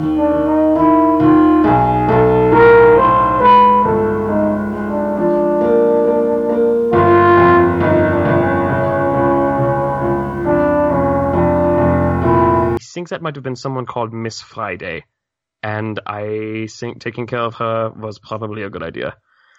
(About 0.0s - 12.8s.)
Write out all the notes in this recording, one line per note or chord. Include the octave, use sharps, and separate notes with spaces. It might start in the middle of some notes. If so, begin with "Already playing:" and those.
Already playing: D#2
D4
D#3
D#4
D#3 E4
D#2 F4
B1 G#4
B1 A4
A2 A#4
A2 C5
G#3 B4
G1 A4
G#3 D#4
G#3
D4
F3 D4
A#3
A#3
A#3
G1 F4
F2
G1 D#4
D4
G1
C#4
C#3 C#4
C#2
C#3
C#2
F2 D4
F1 C#4
F2 D4
F1
A#2 E4